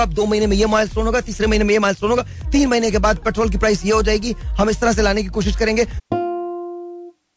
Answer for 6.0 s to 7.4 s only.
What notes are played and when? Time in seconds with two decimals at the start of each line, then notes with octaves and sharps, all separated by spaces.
6.12 F4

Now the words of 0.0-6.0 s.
दो महीने में ये माइलस्टोन होगा, तीसरे महीने में ये माइलस्टोन होगा। तीन महीने के बाद पेट्रोल की प्राइस ये हो जाएगी। हम इस तरह से लाने की कोशिश करेंगे।